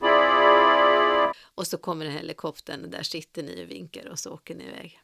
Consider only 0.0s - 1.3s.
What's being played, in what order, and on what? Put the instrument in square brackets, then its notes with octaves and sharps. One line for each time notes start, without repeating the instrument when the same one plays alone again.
[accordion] C4 E4 F4 G#4 D5 B5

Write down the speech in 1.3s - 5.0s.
Och så kommer helikoptern och där sitter ni och vinkar och så åker ni iväg.